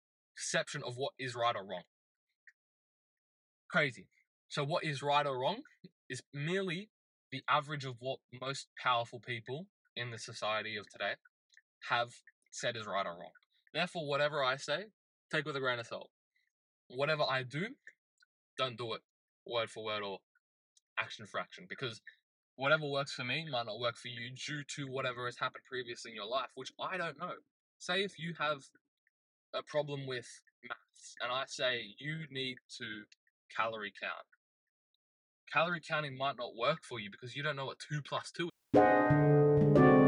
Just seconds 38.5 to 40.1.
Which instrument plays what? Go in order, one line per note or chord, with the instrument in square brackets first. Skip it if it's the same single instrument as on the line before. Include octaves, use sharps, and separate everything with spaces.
[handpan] D4 G#4 C5 D#5 F#5
D3
D3 G#3
C4 F#4 D5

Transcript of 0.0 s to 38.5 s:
perception of what is right or wrong. Crazy. So, what is right or wrong is merely the average of what most powerful people in the society of today have said is right or wrong. Therefore, whatever I say, take with a grain of salt. Whatever I do, don't do it word for word or action for action because whatever works for me might not work for you due to whatever has happened previously in your life, which I don't know. Say if you have a problem with maths and I say you need to calorie count. Calorie counting might not work for you because you don't know what 2 plus 2